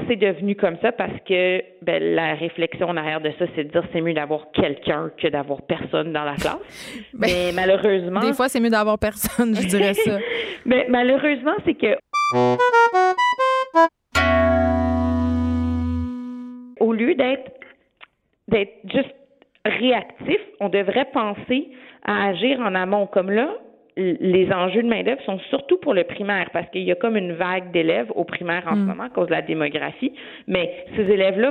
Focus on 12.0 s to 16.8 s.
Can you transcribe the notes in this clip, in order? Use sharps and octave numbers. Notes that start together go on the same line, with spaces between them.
D6
B2
B4
A#4
F#4
B5
C5
E4
E2 B3 C#4 E4 F#4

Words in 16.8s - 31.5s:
au lieu d'être d'être juste réactif, on devrait penser à agir en amont. Comme là, les enjeux de main-d'œuvre sont surtout pour le primaire parce qu'il y a comme une vague d'élèves au primaire en ce mm. moment à cause de la démographie, mais ces élèves-là